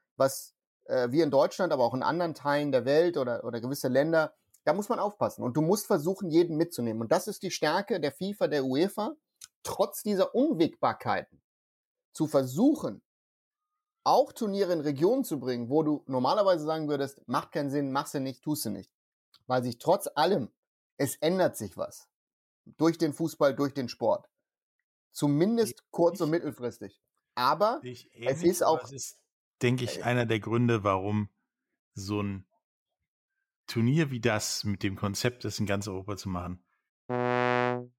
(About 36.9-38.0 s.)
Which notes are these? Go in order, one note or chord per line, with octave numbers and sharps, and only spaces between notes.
B2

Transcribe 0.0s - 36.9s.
was äh, wir in Deutschland, aber auch in anderen Teilen der Welt oder oder gewisse Länder, da muss man aufpassen und du musst versuchen, jeden mitzunehmen und das ist die Stärke der FIFA, der UEFA, trotz dieser Unwägbarkeiten zu versuchen, auch Turniere in Regionen zu bringen, wo du normalerweise sagen würdest, macht keinen Sinn, machst du nicht, tust du nicht. Weil sich trotz allem, es ändert sich was. Durch den Fußball, durch den Sport. Zumindest ich, kurz- und mittelfristig. Aber ähnlich, es ist auch. Ist, denke ich, einer der Gründe, warum so ein Turnier wie das mit dem Konzept, das in ganz Europa zu machen,